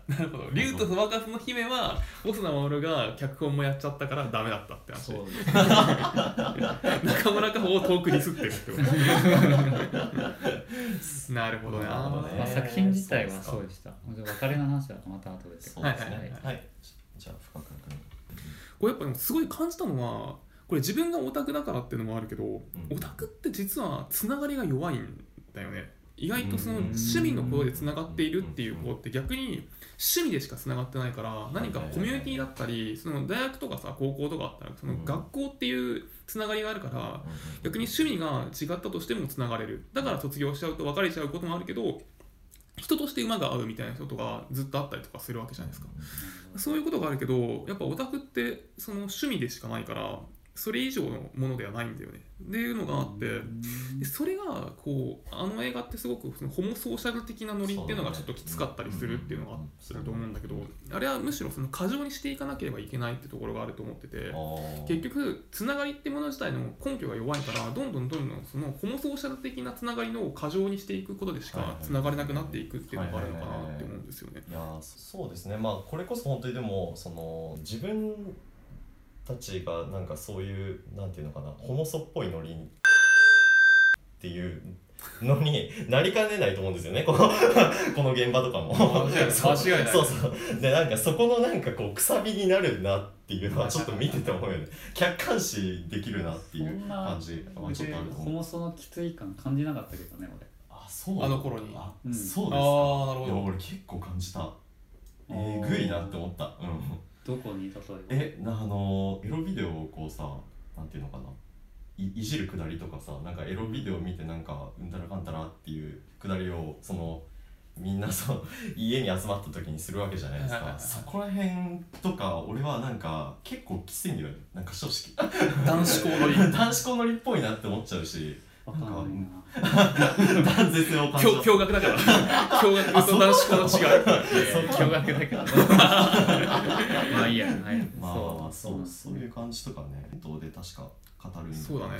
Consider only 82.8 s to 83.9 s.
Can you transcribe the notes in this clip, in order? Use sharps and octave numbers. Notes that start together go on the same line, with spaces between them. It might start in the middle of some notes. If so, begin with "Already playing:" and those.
G6